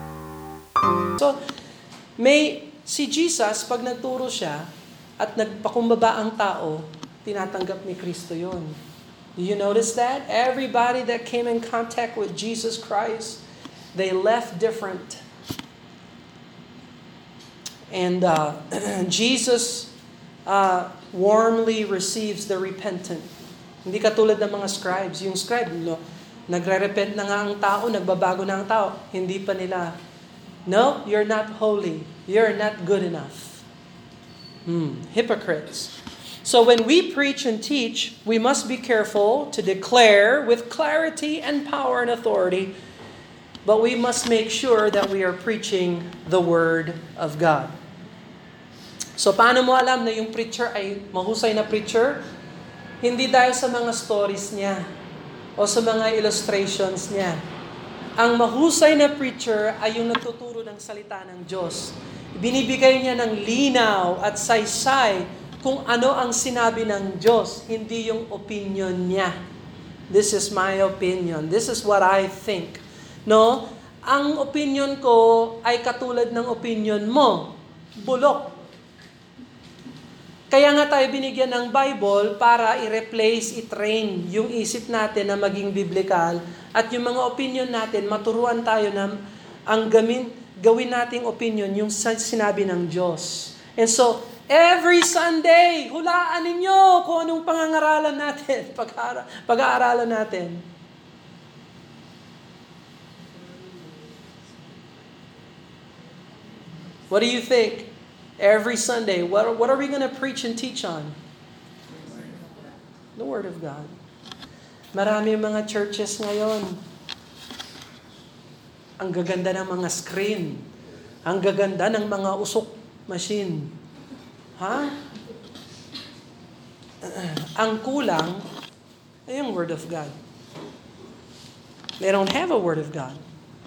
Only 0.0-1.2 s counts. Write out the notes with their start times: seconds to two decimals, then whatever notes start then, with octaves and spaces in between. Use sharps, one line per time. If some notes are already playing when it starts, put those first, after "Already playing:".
Already playing: D#2 D#3
0.76 D6
0.82 G2 F3 C6 D#6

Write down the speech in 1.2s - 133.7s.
So, may si Jesus, pag nagturo siya at nagpakumbaba ang tao, tinatanggap ni Kristo yon. You notice that? Everybody that came in contact with Jesus Christ, they left different. And uh, Jesus uh, warmly receives the repentant. Hindi katulad ng mga scribes. Yung scribe, no, nagre-repent na nga ang tao, nagbabago na ang tao. Hindi pa nila, no, you're not holy. You're not good enough. Hmm, hypocrites. So when we preach and teach, we must be careful to declare with clarity and power and authority but we must make sure that we are preaching the Word of God. So paano mo alam na yung preacher ay mahusay na preacher? Hindi dahil sa mga stories niya. o sa mga illustrations niya. Ang mahusay na preacher ay yung natuturo ng salita ng Diyos. Binibigay niya ng linaw at saysay kung ano ang sinabi ng Diyos, hindi yung opinion niya. This is my opinion. This is what I think. No? Ang opinion ko ay katulad ng opinion mo. Bulok. Kaya nga tayo binigyan ng Bible para i-replace, i-train yung isip natin na maging biblical at yung mga opinion natin, maturuan tayo na ang gamin, gawin nating opinion yung sinabi ng Diyos. And so, every Sunday, hulaan ninyo kung anong pangangaralan natin, pag-aaralan natin. What do you think? Every Sunday, what, what are we going to preach and teach on? The Word of God. Marami mga churches ngayon. Ang gaganda ng mga screen. Ang gaganda ng mga usok machine. Ha? Ang kulang ay yung Word of God. They don't have a Word of God.